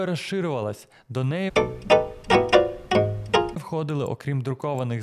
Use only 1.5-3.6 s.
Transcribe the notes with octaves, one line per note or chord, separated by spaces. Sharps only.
B1 A4 D6
D#4 G4 A4 B4
B3 E4 F#4 G4 A#4
F4 F#4 B4 C5 D5
G#2 F#4
F4 G#4 A#4